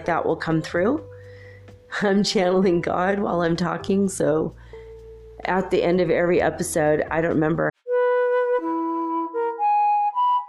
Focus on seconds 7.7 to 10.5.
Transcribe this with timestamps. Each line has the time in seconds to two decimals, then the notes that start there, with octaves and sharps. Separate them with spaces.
7.87 B4
8.60 E4
9.33 A#4
9.59 G#5
10.13 B5